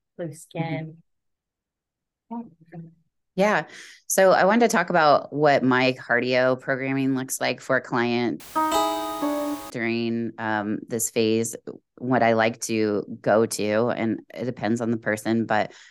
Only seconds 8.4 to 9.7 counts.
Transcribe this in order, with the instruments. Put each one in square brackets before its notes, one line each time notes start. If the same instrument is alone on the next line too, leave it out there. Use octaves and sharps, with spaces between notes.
[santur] D#4
[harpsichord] E4 G#4
[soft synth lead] D4 [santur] C#5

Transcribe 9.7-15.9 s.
during um, this phase, what I like to go to. And it depends on the person, but